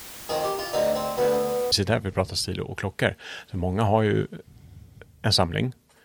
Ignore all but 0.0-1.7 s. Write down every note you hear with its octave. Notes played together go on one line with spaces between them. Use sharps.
F2 D#3 G#4
G4
F4
D2 D3 D#4
C4
D2 D3 B3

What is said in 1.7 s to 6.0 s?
sitter här för att prata stil och klockor. Så många har ju en samling